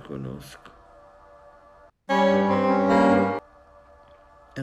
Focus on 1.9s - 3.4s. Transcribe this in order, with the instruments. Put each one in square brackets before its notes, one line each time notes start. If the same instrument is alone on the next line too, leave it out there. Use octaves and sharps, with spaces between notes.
[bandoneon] G3 [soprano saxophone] C#4
[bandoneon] G2
[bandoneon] G2 [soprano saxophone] C4
[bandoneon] C#4
[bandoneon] G3 [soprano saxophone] A#3
[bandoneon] G2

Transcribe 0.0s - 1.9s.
conosco.